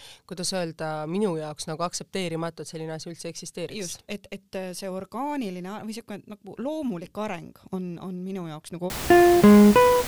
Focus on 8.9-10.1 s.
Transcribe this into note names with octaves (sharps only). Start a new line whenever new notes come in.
F4
G#3
B4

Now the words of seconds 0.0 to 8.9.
kuidas öelda, minu jaoks nagu aktsepteerimatu, et selline asi üldse eksisteeriks. just, et, et see orgaaniline või niisugune nagu loomulik areng on, on minu jaoks nagu